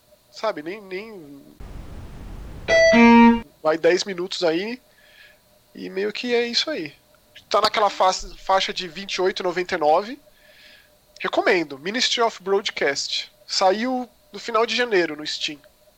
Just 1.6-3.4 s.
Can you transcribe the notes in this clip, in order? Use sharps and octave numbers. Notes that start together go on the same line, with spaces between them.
E5
A#3